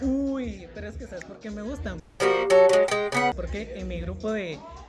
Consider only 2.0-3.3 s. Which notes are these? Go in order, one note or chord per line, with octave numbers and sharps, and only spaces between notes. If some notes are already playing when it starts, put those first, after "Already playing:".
F3 G3 A#3 F#4
F#3 A4
F#3 G#3
G#3 G5
C#3 B3 F#5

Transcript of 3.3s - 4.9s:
Porque en mi grupo de...